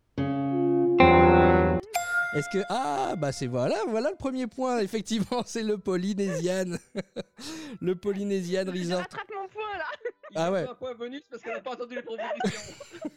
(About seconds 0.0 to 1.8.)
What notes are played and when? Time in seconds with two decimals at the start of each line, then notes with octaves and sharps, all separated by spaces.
0.18 C#3
0.53 F4
1.00 E2 G2 F#3 C4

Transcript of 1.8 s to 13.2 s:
Est-ce que ah bah c'est voilà voilà le premier point effectivement c'est le Polynesian le Polynesian Je Resort rattrape mon point là. Il Ah ouais. un point bonus parce qu'on n'a pas entendu les propositions.